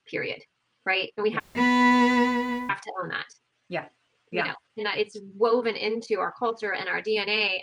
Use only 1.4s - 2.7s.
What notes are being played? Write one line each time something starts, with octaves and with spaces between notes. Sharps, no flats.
B3 B4